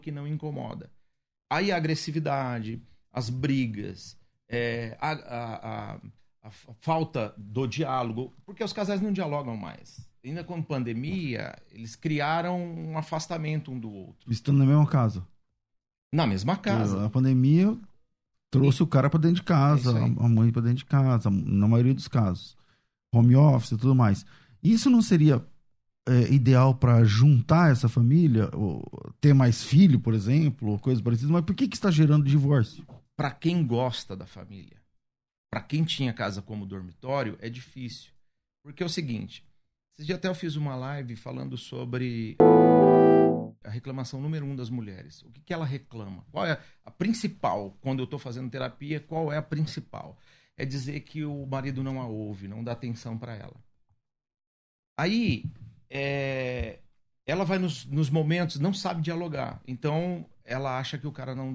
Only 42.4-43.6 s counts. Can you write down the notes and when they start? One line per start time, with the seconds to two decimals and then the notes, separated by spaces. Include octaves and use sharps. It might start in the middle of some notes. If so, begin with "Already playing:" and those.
Already playing: A2 E3 B3 F4 A4
42.78 E4 G4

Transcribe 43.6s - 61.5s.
a reclamação número um das mulheres. O que, que ela reclama? Qual é a principal? Quando eu estou fazendo terapia, qual é a principal? É dizer que o marido não a ouve, não dá atenção para ela. Aí, é, ela vai nos, nos momentos, não sabe dialogar. Então, ela acha que o cara não